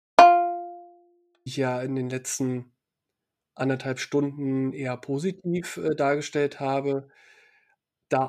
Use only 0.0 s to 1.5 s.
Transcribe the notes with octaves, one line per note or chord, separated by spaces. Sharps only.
F4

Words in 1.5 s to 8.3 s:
ich ja in den letzten anderthalb Stunden eher positiv äh, dargestellt habe, da